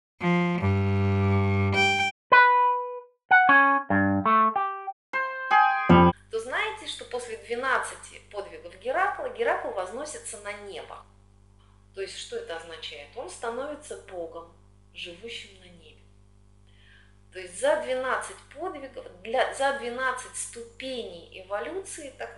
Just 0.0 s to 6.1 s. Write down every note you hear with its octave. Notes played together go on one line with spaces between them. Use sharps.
F3
G2
G5
B4
F#5
C#4
G2
A3
G4
C5
G#4 G5
F2 G3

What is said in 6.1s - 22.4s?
то знаете, что после 12 подвигов Геракла Геракл возносится на небо. То есть что это означает? Он становится Богом, живущим на небе. То есть за 12 подвигов, для, за 12 ступеней эволюции, так